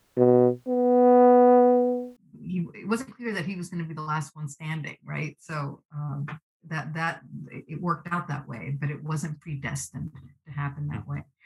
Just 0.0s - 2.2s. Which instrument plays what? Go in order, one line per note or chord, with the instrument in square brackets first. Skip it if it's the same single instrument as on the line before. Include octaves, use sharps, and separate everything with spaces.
[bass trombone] B2
B3